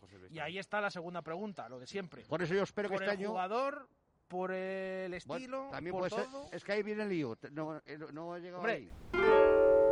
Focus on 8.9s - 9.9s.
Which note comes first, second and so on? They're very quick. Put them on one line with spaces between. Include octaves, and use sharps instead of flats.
F4 G4 A4 D#4 C#5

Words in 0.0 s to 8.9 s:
Y ahí está la segunda pregunta, lo de siempre. Por eso yo espero que este el año... jugador, por el Bueno, estilo, también por puede todo. ser. Es que ahí viene el lío. No, eh, no- no ha llegado Hombre, ahí.